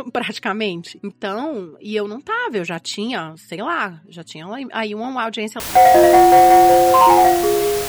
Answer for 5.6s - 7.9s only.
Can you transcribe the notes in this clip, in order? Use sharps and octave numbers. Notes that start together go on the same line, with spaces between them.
C5 F#5
F5
F4 D#5
F5
F4 F#5
C5 F#5
F4 F#5
C5
C5
C6
A#5
F4 G#5
F#5
F4 F5
G#4
G#4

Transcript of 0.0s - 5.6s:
praticamente. Então, e eu não tava, eu já tinha, sei lá, já tinha aí uma audiência